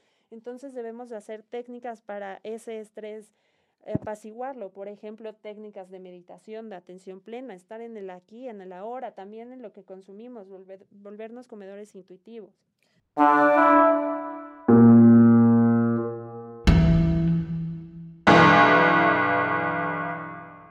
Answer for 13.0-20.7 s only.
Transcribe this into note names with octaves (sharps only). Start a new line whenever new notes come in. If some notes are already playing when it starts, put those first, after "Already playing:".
D3 D4
E4
A#2
E3
B1 G2 E3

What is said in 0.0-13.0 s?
Entonces debemos de hacer técnicas para ese estrés apaciguarlo. Por ejemplo, técnicas de meditación, de atención plena, estar en el aquí, en el ahora, también en lo que consumimos, volver, volvernos comedores intuitivos.